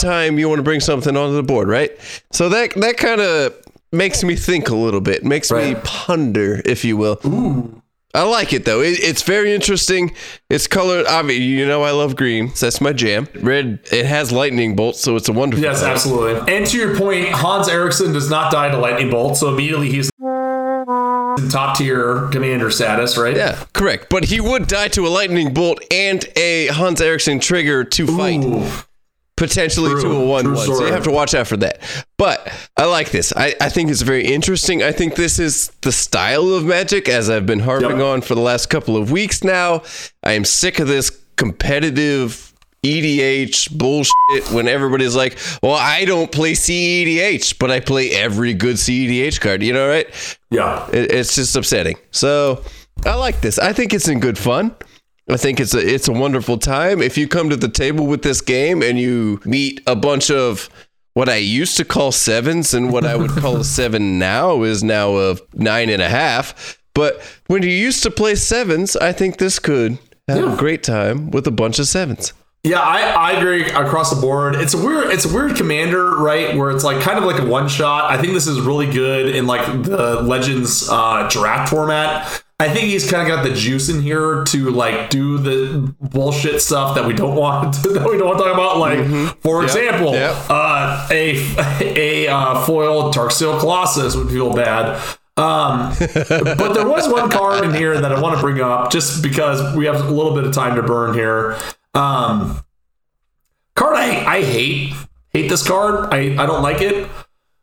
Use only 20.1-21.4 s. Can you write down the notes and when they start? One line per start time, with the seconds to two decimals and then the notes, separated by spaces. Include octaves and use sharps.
20.19 C4
20.86 B3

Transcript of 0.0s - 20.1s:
time you want to bring something onto the board, right? So that that kind of makes me think a little bit, makes me ponder, if you will. I like it though. It, it's very interesting. It's colored. Obviously, you know I love green. So that's my jam. Red. It has lightning bolts, so it's a wonderful. yes, color. absolutely. And to your point, Hans Eriksson does not die to lightning bolt, so immediately he's